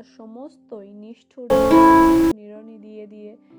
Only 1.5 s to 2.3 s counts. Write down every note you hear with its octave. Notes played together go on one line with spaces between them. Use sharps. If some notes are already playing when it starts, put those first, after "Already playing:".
Already playing: F3 A3 C#4
E4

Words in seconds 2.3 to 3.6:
নিরনি দিয়ে দিয়ে